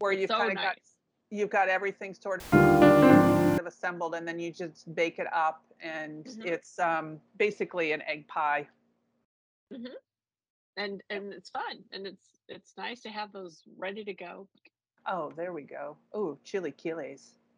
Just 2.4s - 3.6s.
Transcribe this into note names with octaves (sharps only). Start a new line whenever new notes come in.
D#2 D3 G3 F4
D4
C4
G#2 F3 D4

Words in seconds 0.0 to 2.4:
Where you've so kind of nice. got you've got everything sort